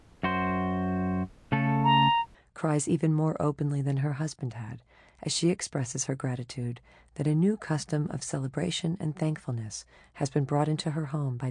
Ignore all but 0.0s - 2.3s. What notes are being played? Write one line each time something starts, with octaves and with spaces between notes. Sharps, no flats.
F#2 F#4 C5
C#3 A3 A4
A#5